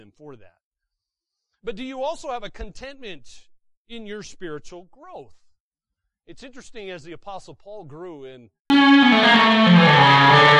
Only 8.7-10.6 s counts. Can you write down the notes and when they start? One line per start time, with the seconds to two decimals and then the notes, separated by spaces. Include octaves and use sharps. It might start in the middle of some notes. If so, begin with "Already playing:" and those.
Already playing: C#4
9.02 B3
9.12 A3
9.23 A#3
9.34 A3
9.66 F3
9.77 E3
9.87 D3
9.97 C#3
10.30 D3